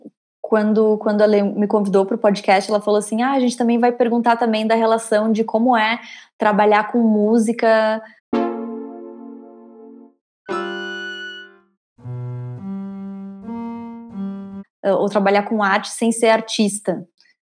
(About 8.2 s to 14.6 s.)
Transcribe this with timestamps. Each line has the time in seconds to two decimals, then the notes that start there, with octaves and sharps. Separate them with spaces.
8.33 A#3 C#4 F4 A4
10.49 G3 F4 E6 F#6
12.00 B2
12.62 G3
13.44 A#3
14.11 G3